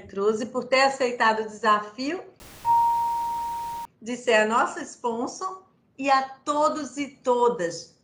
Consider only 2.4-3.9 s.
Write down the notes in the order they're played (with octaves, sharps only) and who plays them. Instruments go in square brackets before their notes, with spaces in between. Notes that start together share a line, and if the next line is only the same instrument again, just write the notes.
[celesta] A#5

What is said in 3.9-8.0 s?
de ser a nossa sponsor e a todos e todas